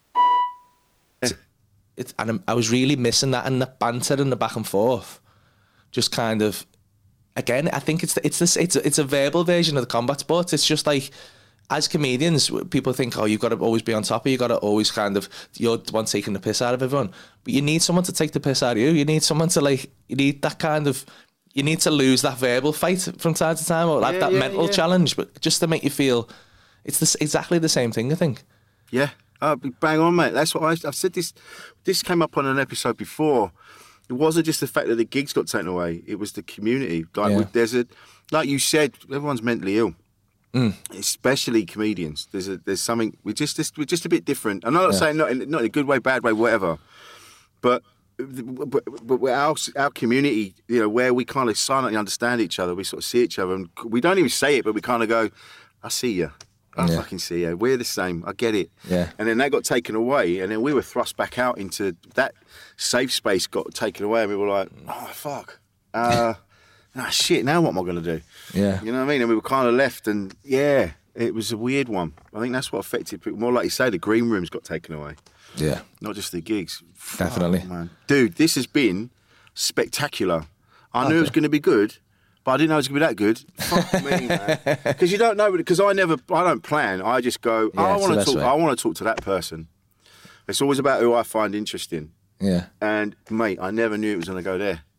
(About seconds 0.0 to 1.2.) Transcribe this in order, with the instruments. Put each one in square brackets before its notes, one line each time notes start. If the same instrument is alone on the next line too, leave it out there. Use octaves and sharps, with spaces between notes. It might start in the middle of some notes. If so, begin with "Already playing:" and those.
[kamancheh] B5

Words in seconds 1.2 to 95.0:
It's, it's and I'm, I was really missing that and the banter and the back and forth. Just kind of, again, I think it's it's this it's it's a verbal version of the combat sports. It's just like. As comedians, people think, "Oh, you've got to always be on top of. you've got to always kind of you're the one taking the piss out of everyone." But you need someone to take the piss out of you. You need someone to like. You need that kind of. You need to lose that verbal fight from time to time, or like Yeah, that yeah, mental yeah. challenge, but just to make you feel. It's this, exactly the same thing. I think. Yeah, oh, bang on, mate. That's what I, I've said. This this came up on an episode before. It wasn't just the fact that the gigs got taken away; it was the community. Like, Yeah. there's a, like you said, everyone's mentally ill, Mm. especially comedians. There's a there's something we just, just we're just a bit different. I'm not Yeah. saying not in, not in a good way, bad way, whatever, but. But, but we're our our community, you know, where we kind of silently understand each other, we sort of see each other, and we don't even say it, but we kind of go, "I see you, I Yeah. fucking see you. We're the same. I get it." Yeah. And then that got taken away, and then we were thrust back out into that safe space. Got taken away, and we were like, "Oh fuck, uh, ah shit. Now what am I going to do?" Yeah. You know what I mean? And we were kind of left, and yeah, it was a weird one. I think that's what affected people. More like you say, the green rooms got taken away, Yeah. not just the gigs. Definitely. man. Dude, this has been spectacular. I knew it was going to be good. But I didn't know it was going to be that good. Fuck me, man. Because you don't know. Because I never, I don't plan. I just go. Yeah, I want to talk. way. I want to talk to that person. It's always about who I find interesting. Yeah. And mate, I never knew it was going to go there.